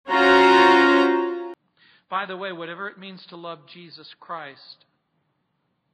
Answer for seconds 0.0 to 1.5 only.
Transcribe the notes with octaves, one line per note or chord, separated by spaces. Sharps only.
C#4 F4 F#4 C5 A#5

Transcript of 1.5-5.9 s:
By the way, whatever it means to love Jesus Christ,